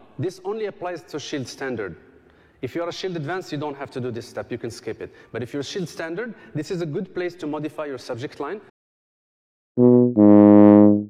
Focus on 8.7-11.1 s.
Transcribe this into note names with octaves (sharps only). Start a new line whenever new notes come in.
B2
G#2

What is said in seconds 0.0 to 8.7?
This only applies to Shield Standard. If you're a Shield Advanced, you don't have to do this step. You can skip it. But if you're Shield Standard, this is a good place to modify your subject line